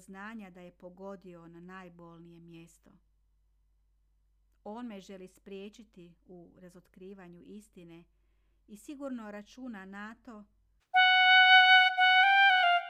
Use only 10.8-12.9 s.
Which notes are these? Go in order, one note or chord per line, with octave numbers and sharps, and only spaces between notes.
F#5
F#5
G5
F#5
F5